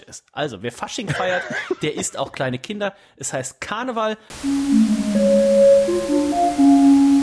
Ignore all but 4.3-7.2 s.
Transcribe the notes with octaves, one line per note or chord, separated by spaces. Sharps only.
C#4
A3
G#3
C#5
F4
D4
F5
C#4